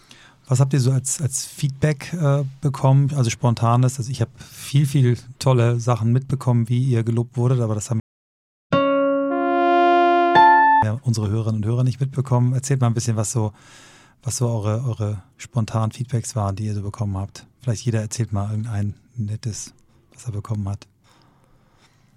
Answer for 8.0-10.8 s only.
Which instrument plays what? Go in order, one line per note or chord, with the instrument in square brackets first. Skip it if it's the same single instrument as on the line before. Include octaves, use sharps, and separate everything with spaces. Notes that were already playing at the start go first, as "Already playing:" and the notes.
[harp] C#4
[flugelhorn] F4
[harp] A5